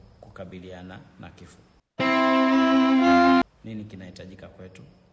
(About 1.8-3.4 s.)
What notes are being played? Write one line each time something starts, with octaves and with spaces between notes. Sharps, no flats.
C4 E4
E4
F4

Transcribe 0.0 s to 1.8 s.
kukabiliana na kifo.